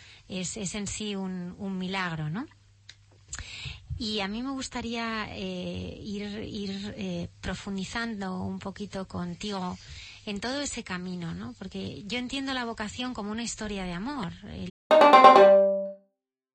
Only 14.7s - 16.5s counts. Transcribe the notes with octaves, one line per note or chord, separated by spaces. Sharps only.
D#4
D4
C4
C4
G3